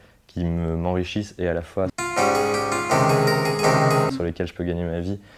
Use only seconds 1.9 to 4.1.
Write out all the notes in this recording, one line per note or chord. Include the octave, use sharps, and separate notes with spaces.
F4
G#2 G3 C#4 G4
G#4
G4
F4
C#2 C3 D#3 G#3 G4
G#4
A#4
G#4
G#4
C#2 C3 D#3 G#3 G4
G#4